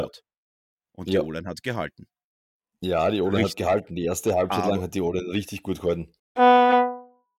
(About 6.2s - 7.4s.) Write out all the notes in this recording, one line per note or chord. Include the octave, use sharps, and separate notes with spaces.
B3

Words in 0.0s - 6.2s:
what. Und die ja. O-Line hat gehalten. Ja, die O-Line hat gehalten. Die erste Halbzeit lang hat die O-Line richtig gut gehalten.